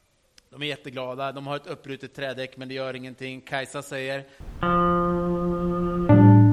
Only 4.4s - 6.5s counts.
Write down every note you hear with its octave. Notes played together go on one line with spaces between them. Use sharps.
F3
A2 G3 D4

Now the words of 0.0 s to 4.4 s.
De är jätteglada. De har ett uppbrutet trädäck, men det gör ingenting. Kajsa säger,